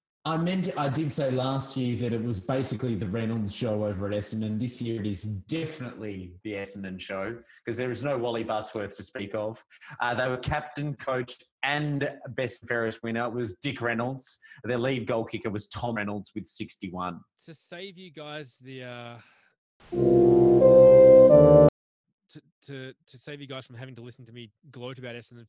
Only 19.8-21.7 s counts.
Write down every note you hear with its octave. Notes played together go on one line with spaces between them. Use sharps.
C2 B2 F4
C5
D#2 D3 D5